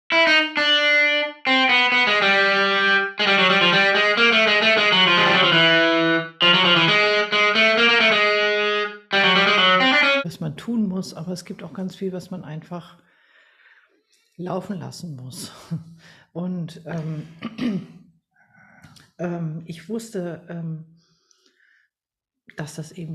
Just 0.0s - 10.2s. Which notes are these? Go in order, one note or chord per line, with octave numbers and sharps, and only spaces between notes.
E4
D#4
D4
C4
B3
B3
G#3
G3
G#3
G3
F#3
G3
F3
G3
G#3
A#3
A3
G#3
A3
G#3
F#3
F3
G#3
G3
F#3
F3
E3
F3
F#3
F3
E3
G#3
G#3
A3
A#3
A#3
A3
G#3
G3
F#3
G3
G#3
F#3
C4
D4
C#4